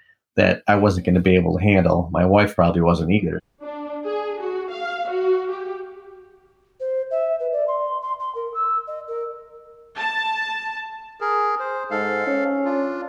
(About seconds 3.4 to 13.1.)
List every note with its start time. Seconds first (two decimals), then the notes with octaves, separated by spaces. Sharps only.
3.62 D4
4.06 G#4
4.42 F#4
4.72 F5
5.11 F#4
5.51 G4
6.80 C5
7.11 E5
7.39 B4
7.52 D5
7.68 C6
8.02 C6
8.19 C6
8.35 A#4
8.54 E6
8.87 D#5
9.07 A#4
9.97 A5
11.21 G#4 A#4
11.59 C5
11.91 G#2 A4 F5
12.27 C#4
12.65 D4 F4